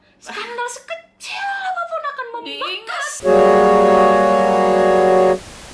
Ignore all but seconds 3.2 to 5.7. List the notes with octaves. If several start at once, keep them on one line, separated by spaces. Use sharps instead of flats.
F#3 G3 A#3 F#4 G#4 C#5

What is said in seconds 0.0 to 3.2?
skandal sekecil apa pun akan di terus.